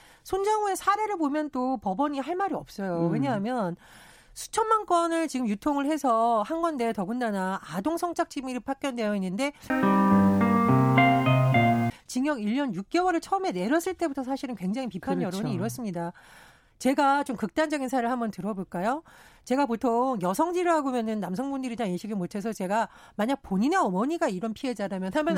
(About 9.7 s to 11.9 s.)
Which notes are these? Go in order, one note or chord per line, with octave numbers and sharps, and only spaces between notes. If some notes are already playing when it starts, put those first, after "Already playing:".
Already playing: C4 D#4
G3
G2
A#3
C3
C4 F5
C3 D#5
A#2 F5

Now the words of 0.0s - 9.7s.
손정우의 사례를 보면 또 법원이 할 말이 없어요. 음. 왜냐하면 수천만 건을 지금 유통을 해서 한 건데 더군다나 아동 성착취물이 파견되어 있는데